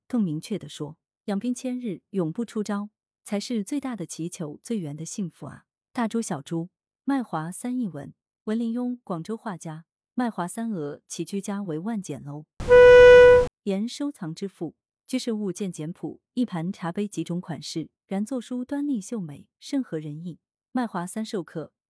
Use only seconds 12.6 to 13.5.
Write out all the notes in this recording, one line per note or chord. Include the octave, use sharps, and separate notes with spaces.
B4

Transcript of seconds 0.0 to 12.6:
更明确的说，养兵千日，永不出招，才是最大的祈求，最圆的幸福啊！大珠小珠，卖华三译文。文林庸，广州画家，卖华三额，起居家为万简楼，